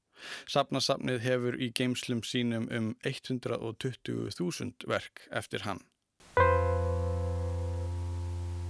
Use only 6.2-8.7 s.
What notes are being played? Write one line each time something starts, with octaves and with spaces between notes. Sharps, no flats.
F2 B4 C5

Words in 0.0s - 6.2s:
Sapnasapnið hefur í geimslum sínum um 120.000 verk eftir hann.